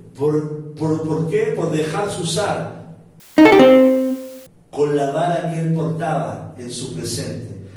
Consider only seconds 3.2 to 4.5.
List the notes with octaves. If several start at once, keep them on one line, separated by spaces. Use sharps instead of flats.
D#4
A4
G4
C4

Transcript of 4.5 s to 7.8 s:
con la vara que él portaba en su presente.